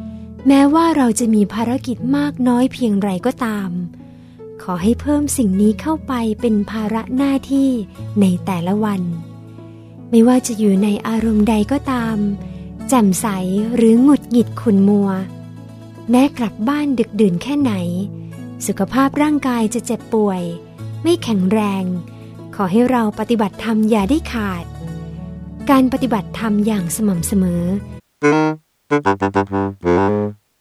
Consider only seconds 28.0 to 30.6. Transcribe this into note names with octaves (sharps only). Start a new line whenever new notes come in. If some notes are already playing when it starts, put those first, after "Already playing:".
D3
D#3
D3
G2
G2
G2
G2
F2
G2
G#2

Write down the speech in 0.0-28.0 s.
แม้ว่าเราจะมีภารกิจมากน้อยเพียงไรก็ตามขอให้เพิ่มสิ่งนี้เข้าไปเป็นภาระหน้าที่ในแต่ละวันไม่ว่าจะอยู่ในอารมณ์ใดก็ตามแจ่มใสหรือหงุดหงิดขุนมัวแม้กลับบ้านดึกดื่นแค่ไหนสุขภาพร่างกายจะเจ็บป่วยไม่แข็งแรงขอให้เราปฏิบัติธรรมอย่าได้ขาดการปฏิบัติธรรมอย่างสม่ำเสมอ